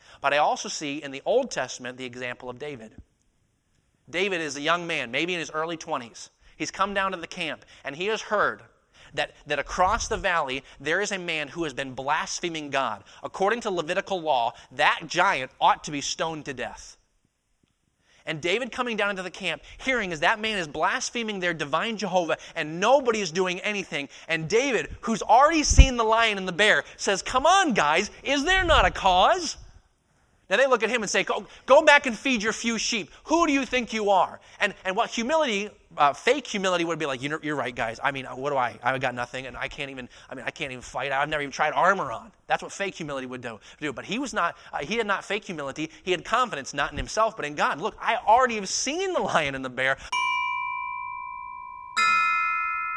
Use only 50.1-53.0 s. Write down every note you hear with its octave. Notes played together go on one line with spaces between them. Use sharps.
B5 C6 D7
E6 F6 A6 C7 D#7